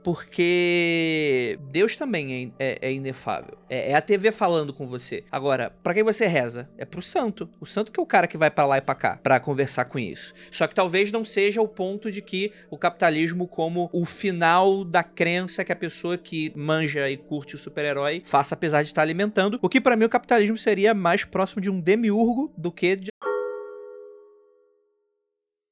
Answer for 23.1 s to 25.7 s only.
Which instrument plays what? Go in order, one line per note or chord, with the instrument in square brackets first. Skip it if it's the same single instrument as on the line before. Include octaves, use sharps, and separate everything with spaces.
[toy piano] E4 G#4 B4 C5 C#6 D6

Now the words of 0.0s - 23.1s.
Porque Deus também é, é- é inefável. É, é a TV falando com você. Agora, pra quem você reza? É pro santo. O santo que é o cara que vai pra lá e pra cá pra conversar com isso. Só que talvez não seja o ponto de que o capitalismo como o final da crença que a pessoa que manja e curte o super-herói faça, apesar de estar alimentando. O que pra mim o capitalismo seria mais próximo de um demiurgo do que de